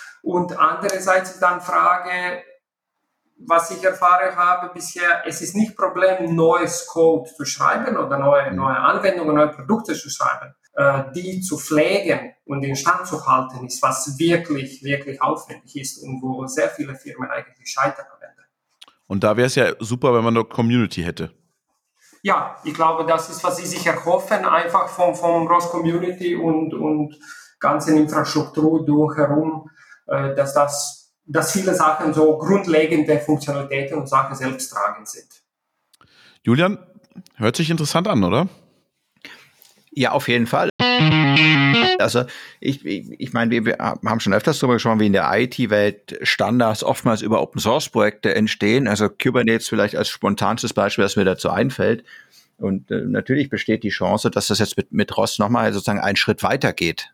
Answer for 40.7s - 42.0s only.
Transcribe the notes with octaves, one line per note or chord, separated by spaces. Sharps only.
B3
D#3
D#3
C#3
D#3
C#3
A#3
F#4